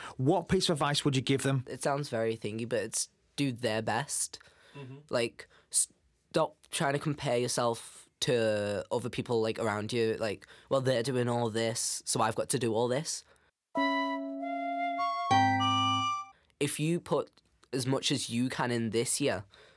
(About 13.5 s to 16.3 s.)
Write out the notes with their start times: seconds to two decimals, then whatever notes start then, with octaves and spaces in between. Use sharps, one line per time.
13.75 C#4 E5 B5
14.40 F5
14.98 C#6
15.31 G#2 C4 G5 A#5 B6
15.60 D6 F#7